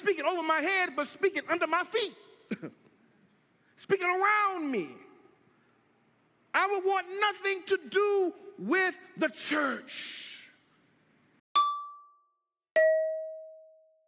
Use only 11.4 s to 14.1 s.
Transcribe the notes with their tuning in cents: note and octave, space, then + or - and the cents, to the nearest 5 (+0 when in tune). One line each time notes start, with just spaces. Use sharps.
D6 -15
D#5 +35